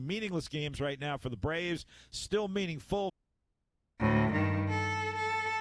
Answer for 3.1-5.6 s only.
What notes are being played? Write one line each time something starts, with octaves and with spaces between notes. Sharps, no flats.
D2 A2
G2 D#3
A4
A4